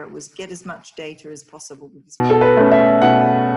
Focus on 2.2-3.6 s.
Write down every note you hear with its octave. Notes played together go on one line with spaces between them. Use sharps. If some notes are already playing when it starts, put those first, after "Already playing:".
Already playing: B2
A4
B4
A3 C#4
E5
B2 F#5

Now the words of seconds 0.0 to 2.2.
it was get as much data as possible because